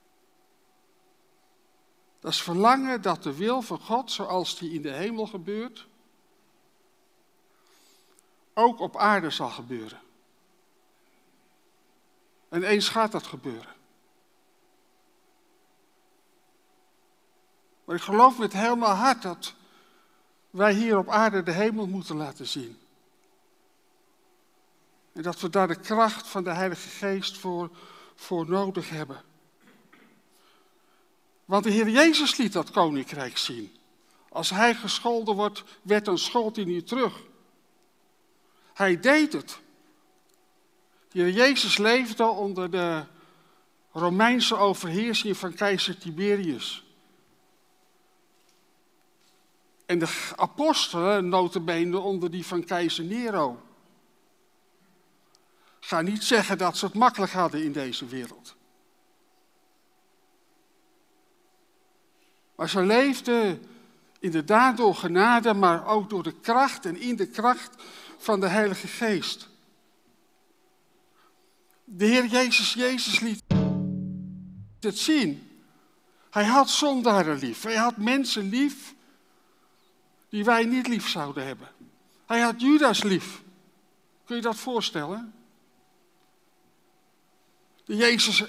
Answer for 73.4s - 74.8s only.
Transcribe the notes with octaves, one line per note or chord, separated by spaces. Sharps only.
G#2 D3 F#3